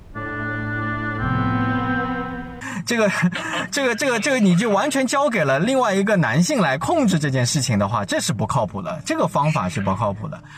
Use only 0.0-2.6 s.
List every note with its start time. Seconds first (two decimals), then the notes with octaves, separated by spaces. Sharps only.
0.15 A2 D4
1.19 C3 F3 B3 C4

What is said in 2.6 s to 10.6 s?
这个这个这个这个你就完全交给了另外一个男性来控制这件事情的话，这是不靠谱的，这个方法是不靠谱的。